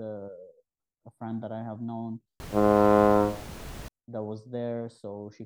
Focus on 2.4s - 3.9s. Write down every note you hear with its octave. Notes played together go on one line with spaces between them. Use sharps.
G#2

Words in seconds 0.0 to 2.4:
a, a friend that I have known